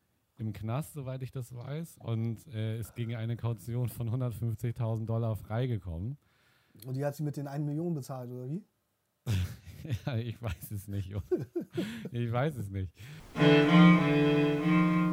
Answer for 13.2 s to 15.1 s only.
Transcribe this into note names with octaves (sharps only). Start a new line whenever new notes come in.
D3 E3
D#3 F3
D3 E3
D#3 F3